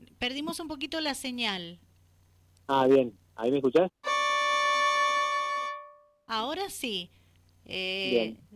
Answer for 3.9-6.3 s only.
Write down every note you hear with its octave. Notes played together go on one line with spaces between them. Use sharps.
D5 C#6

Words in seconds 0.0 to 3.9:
Perdimos un poquito la señal. Ah, bien. ¿Ahí me escuchás?